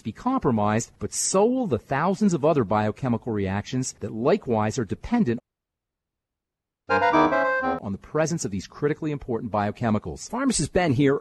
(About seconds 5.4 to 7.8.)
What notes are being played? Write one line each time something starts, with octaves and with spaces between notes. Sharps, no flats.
G2 A#4 C5 G#5 F6
B4 F5 A#5
E2 D#3 D#4 E4 D6
C#4 C5 E5
C5
E2 C4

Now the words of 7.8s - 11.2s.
on the presence of these critically important biochemicals. Pharmacist Ben here,